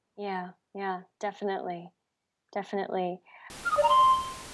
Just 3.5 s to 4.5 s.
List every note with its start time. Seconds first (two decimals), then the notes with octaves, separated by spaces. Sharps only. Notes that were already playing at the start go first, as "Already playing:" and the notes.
3.65 F6
3.71 D#6
3.77 D5
3.83 A#5
3.89 C6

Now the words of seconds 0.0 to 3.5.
Yeah, yeah, definitely, definitely.